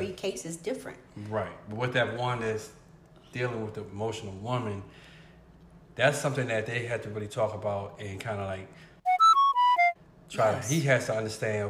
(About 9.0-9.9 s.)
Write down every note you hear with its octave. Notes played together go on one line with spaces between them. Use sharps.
F#5
E6
C#6
B5
F5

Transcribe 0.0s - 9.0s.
every case is different. Right. But with that one that's dealing with the emotional woman, that's something that they had to really talk about and kind of like